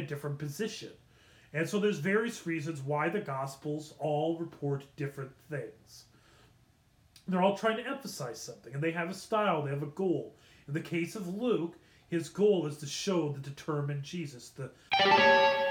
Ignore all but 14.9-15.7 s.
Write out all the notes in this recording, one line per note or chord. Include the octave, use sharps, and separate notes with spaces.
G5
D5
G4
A5
C#5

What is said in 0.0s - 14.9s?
a different position. And so there's various reasons why the Gospels all report different things. They're all trying to emphasize something, and they have a style, they have a goal. In the case of Luke, his goal is to show the determined Jesus, the,